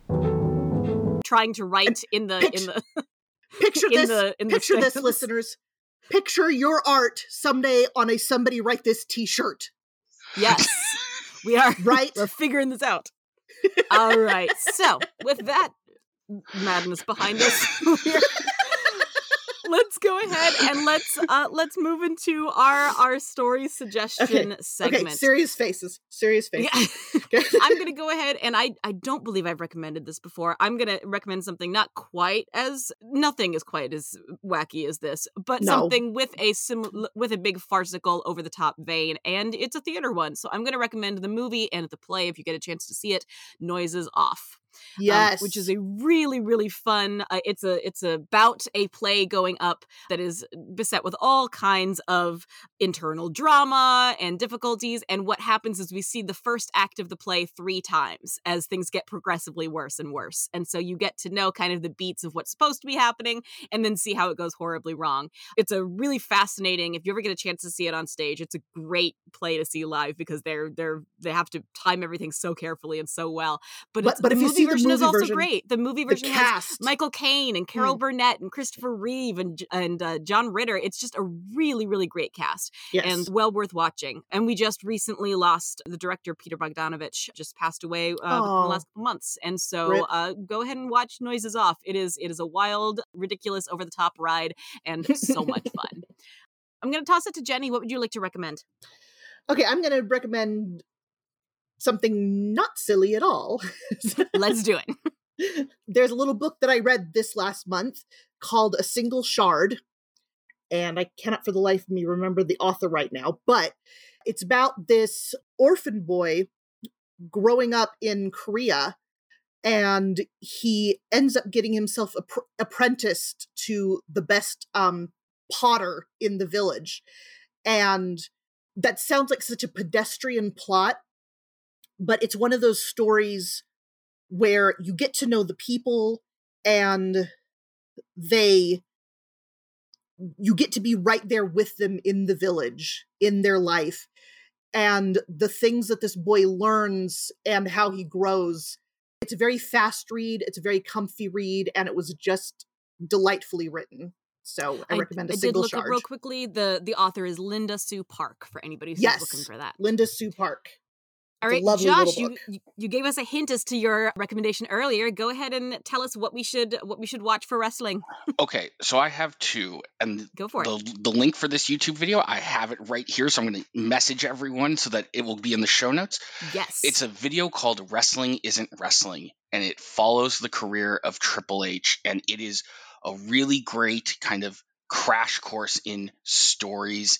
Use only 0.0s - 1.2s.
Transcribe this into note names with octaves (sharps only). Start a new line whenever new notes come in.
E2 D#3 F#3 B4
A4
E2 D#3 F#3
C#4
G#2 E3 B3
A3
E3 G#3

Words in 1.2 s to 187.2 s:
trying to write in the in the picture in this. the in the picture this, listeners. Picture your art someday on a somebody write this T-shirt. Yes, we are. Right? We're figuring this out. All right. So with that madness behind us, we're, let's go ahead and let's uh let's move into our our story suggestion Okay, segment. Okay, serious faces. Serious faces. Yeah. I'm going to go ahead and I I don't believe I've recommended this before. I'm going to recommend something not quite as nothing is quite as wacky as this, but No. something with a sim with a big farcical over the top vein and it's a theater one. So I'm going to recommend the movie and the play if you get a chance to see it, Noises Off. Um, yes. which is a really really fun. Uh, it's a it's about a play going up that is beset with all kinds of internal drama and difficulties. And what happens is we see the first act of the play three times as things get progressively worse and worse. And so you get to know kind of the beats of what's supposed to be happening, and then see how it goes horribly wrong. It's a really fascinating. If you ever get a chance to see it on stage, it's a great play to see live because they're they're they have to time everything so carefully and so well. But, But- it's, but the if you movie see the version is also version, great. The movie the version has. Michael Caine and Carol Burnett and Christopher Reeve and and uh, John Ritter. It's just a really really great cast yes. and well worth watching. And we just recently lost the director Peter Bogdanovich, just passed away uh, in the last couple months. And so uh, go ahead and watch Noises Off. It is it is a wild, ridiculous, over the top ride and so much fun. I'm going to toss it to Jenny. What would you like to recommend? Okay, I'm going to recommend something not silly at all. Let's do it. There's a little book that I read this last month called A Single Shard. And I cannot for the life of me remember the author right now, but it's about this orphan boy growing up in Korea. And he ends up getting himself appr- apprenticed to the best um, potter in the village. And that sounds like such a pedestrian plot, but it's one of those stories where you get to know the people and they you get to be right there with them in the village in their life. And the things that this boy learns and how he grows it's a very fast read it's a very comfy read and it was just delightfully written so i, recommend a I did look charge up real quickly. The the author is Linda Sue Park for anybody who's Yes. looking for that. linda sue park All right, It's a right, lovely Josh, you, you you gave us a hint as to your recommendation earlier. Go ahead and tell us what we should what we should watch for wrestling. Okay, so I have two, and Go for it. the, the link for this YouTube video, I have it right here, so I'm going to message everyone so that it will be in the show notes. Yes, It's a video called Wrestling Isn't Wrestling, and it follows the career of Triple H, and it is a really great kind of crash course in stories